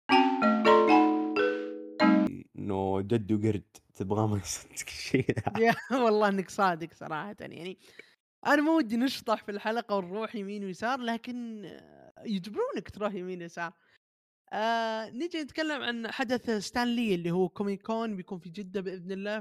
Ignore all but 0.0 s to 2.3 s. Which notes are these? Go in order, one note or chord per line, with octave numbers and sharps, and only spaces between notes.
C4 C#4 F#4 G5 A5
A3 D#5
F4 A4 D5 D#5 A#5 C6
D#4 F#5 G#5 B5
G#4 B4
G3 A3 C4 D#4 D#5